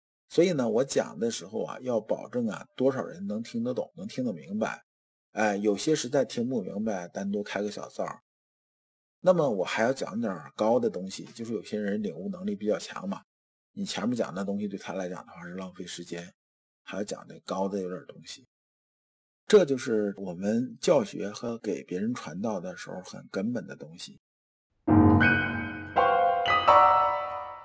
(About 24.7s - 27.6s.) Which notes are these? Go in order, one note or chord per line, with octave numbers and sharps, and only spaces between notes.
F#1 G#2 A#3 D#4
F#6 G6 C#7 D#7
B4 C5 F5 G5 C6 C#6
D#6 B6 F#7
D5 F#5 A#5 B5 C#6 E6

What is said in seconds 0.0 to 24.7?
所以呢，我讲的时候啊，要保证啊，多少人能听得懂，能听得明白。哎，有些实在听不明白，单独开个小灶。那么我还要讲点高的东西，就是有些人领悟能力比较强嘛。你前面讲的东西对他来讲的话是浪费时间，还要讲的高的有点东西。这就是我们教学和给别人传道的时候很根本的东西。